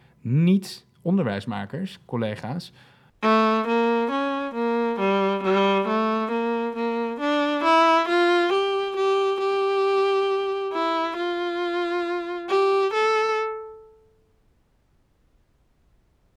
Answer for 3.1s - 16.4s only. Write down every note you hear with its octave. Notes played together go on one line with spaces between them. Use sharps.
A3
A#3
C#4
A#3
G3
G3
A3
A#3
A#3
D4
E4
F4
G4
G4
G4
E4
F4
G4
A4